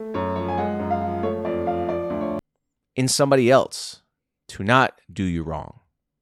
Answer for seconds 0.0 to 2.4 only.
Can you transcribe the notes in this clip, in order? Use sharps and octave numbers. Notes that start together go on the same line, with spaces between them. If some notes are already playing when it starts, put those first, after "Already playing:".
Already playing: A3
F#2 C#5
F3 C#5
G#5
G#3 F#5
F#2
F5
F3
A3 C#5
F2 D5
F3 F5
F3 D5
D2
C#5